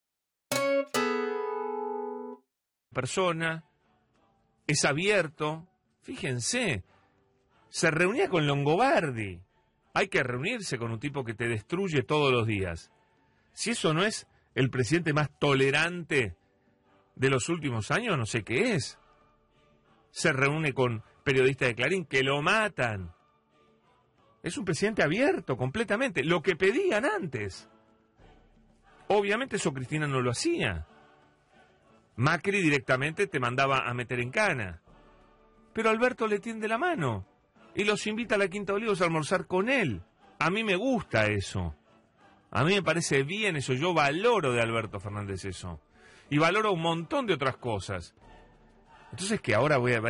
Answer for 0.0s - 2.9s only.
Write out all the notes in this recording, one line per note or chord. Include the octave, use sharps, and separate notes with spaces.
C#4 C#5
B3 G#4 A4